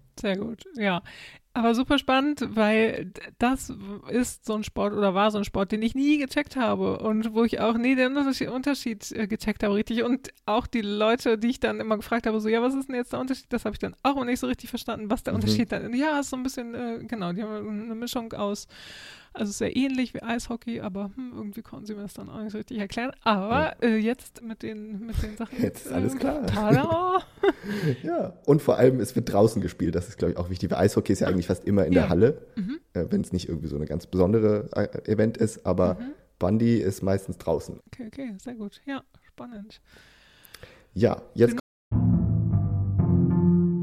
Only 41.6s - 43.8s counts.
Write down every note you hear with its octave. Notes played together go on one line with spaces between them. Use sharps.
D1 A1 F3 B3
E2 A2 E3
G1 G2
F#2 C3 D#3 F3
F3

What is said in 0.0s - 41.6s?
Sehr gut, ja. Aber super spannend, weil das ist so ein Sport oder war so ein Sport, den ich nie gecheckt habe und wo ich auch nie den Unterschied äh, gecheckt habe, richtig. Und auch die Leute, die ich dann immer gefragt habe, so, ja, was ist denn jetzt der Unterschied? Das habe ich dann auch nicht so richtig verstanden, was der mhm. Unterschied dann ist. Ja, ist so ein bisschen, äh, genau, die haben eine Mischung aus also sehr ähnlich wie Eishockey, aber hm, irgendwie konnten sie mir das dann auch nicht so richtig erklären. Aber äh, jetzt mit den, mit den Sachen. Jetzt ist alles äh, klar. Tada! ja, und vor allem, es wird draußen gespielt. Das ist, glaube ich, auch wichtig. Weil Eishockey ist ja eigentlich fast immer in ja. der Halle, mhm. äh, wenn es nicht irgendwie so eine ganz besondere äh, Event ist. Aber mhm. Bandy ist meistens draußen. Okay, okay, sehr gut. Ja, spannend. Ja, jetzt genau.